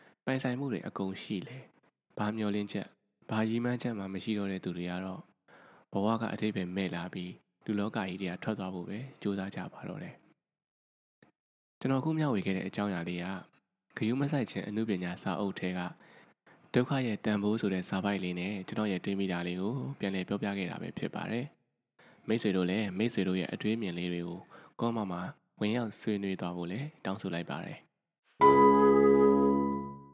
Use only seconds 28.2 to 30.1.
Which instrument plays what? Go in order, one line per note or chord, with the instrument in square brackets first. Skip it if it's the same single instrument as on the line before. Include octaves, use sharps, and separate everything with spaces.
[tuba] C#2 [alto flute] G#4 [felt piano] B5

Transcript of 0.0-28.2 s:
ပိုင်ဆိုင်မှုတွေအကုန်ရှိလေဘာမျှော်လင့်ချက်ဘာရီမှန်းချက်မှမရှိတော့တဲ့သူတွေကတော့ဘဝကအတိတ်ပဲမဲ့လာပြီးလူလောကကြီးတွေကထွက်သွားဖို့ပဲကြိုးစားကြပါတော့တယ်ကျွန်တော်ခုမျှဝေခဲ့တဲ့အကြောင်းအရာလေးကဂယုမဆိုင်ခြင်းအမှုပညာစာအုပ်ထဲကဒုက္ခရဲ့တန်ဖိုးဆိုတဲ့စာပိုက်လေးနဲ့ကျွန်တော်ရဲ့တွေးမိတာလေးကိုပြန်လည်ပြောပြခဲ့တာပဲဖြစ်ပါတယ်မိတ်ဆွေတို့လည်းမိတ်ဆွေတို့ရဲ့အတွေးမြင်လေးတွေကိုကောမမှာဝင်ရောက်ဆွေးနွေးသွားဖို့လည်းတောင်းဆိုလိုက်ပါတယ်